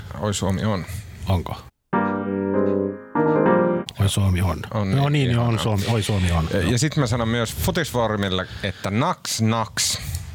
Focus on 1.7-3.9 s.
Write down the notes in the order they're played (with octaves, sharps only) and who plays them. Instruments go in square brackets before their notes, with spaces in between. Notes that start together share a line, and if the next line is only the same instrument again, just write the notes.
[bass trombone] G2 [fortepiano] G3 A#3
[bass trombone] G2
[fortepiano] G#3 C4
[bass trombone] D#3 [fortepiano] A#3 D4
[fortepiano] A#3 D4
G#3 C4
[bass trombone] F3 [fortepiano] G3 A#3